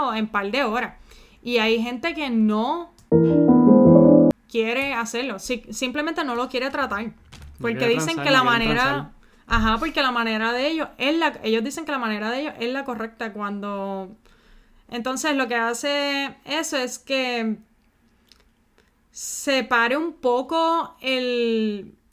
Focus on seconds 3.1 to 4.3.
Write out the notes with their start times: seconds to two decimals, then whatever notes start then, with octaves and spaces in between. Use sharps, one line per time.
3.12 E3 A#4
3.30 D4
3.48 B3
3.66 G#3 C5
3.85 E3 C5
3.95 C#5
4.05 D4